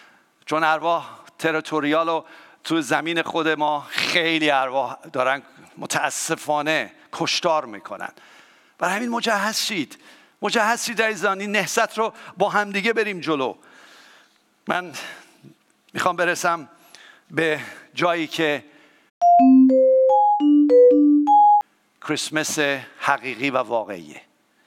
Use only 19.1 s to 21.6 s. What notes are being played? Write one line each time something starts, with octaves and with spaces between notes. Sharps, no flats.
F5
C4
C5
G#5
D4
B4
D4
G#5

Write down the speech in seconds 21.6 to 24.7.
کریسمس حقیقی و واقعیه.